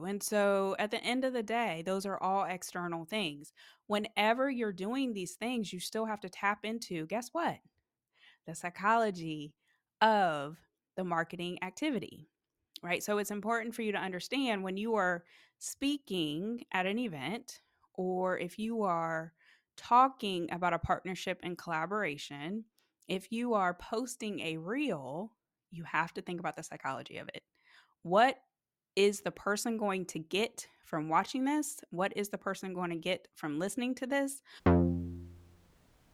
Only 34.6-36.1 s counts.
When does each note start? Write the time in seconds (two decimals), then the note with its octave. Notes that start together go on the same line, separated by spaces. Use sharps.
34.66 F2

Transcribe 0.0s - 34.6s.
And so at the end of the day, those are all external things. Whenever you're doing these things, you still have to tap into guess what? The psychology of the marketing activity, right? So it's important for you to understand when you are speaking at an event or if you are talking about a partnership and collaboration, if you are posting a reel, you have to think about the psychology of it what is the person going to get from watching this? What is the person going to get from listening to this?